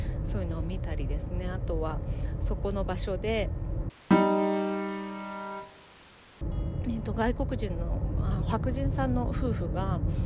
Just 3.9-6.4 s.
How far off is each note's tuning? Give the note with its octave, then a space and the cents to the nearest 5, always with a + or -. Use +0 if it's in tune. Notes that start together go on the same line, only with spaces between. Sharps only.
G3 +0 D#4 +0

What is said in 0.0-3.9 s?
そういうのを見たりですね。あとはそこの場所で、